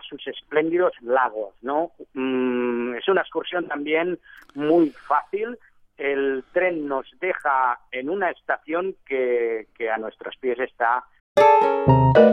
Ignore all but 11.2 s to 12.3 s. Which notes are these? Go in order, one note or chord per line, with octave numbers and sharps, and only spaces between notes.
G#4 A4 D5
C#4 A#4
D#2 C3 A#5
A3 F#4 A#4 B4 D5 D#5